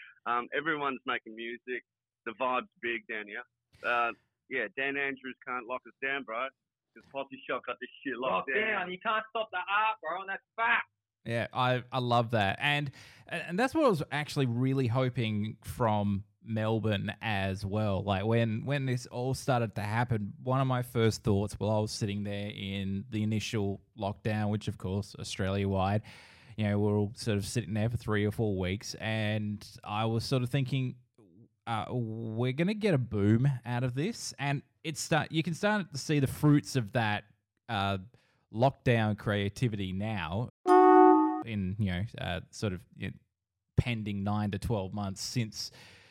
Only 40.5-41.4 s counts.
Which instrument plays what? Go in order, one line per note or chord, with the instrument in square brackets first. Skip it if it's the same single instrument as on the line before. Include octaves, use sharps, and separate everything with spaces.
[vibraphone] D#4 A5 D#6 [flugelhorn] F#4